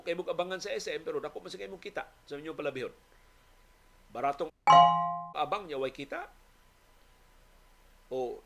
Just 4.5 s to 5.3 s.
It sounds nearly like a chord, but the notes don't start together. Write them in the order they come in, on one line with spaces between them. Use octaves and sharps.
G#5 C6 F5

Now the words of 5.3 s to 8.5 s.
abang niya way kita, o